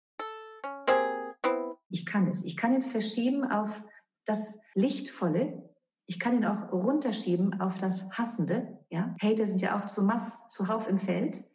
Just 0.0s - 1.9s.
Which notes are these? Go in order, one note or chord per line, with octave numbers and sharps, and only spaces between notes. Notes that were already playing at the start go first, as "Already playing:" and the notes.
A4
C#4
A#3 C4 G4 G#4
B3 C4 E4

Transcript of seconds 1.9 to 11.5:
Ich kann es. Ich kann ihn verschieben auf das Lichtvolle. Ich kann ihn auch runterschieben auf das Hassende. Ja, Hater sind ja auch zu Mass, zuhauf im Feld.